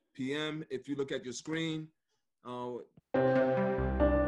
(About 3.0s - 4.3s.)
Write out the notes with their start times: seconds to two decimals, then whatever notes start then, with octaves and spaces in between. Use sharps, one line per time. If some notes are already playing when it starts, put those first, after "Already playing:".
3.14 C3 C4
3.35 C3
3.57 G3
3.78 C2
4.00 C2 D4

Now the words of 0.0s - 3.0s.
p.m. If you look at your screen, Uh,